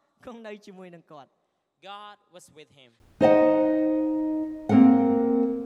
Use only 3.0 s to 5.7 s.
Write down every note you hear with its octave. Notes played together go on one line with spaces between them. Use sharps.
D#4 C5 D#5 F#5
A#3 C4 A#4 F5 F#5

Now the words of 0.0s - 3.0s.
គង់នៅជាមួយនឹងគាត់ God was with him.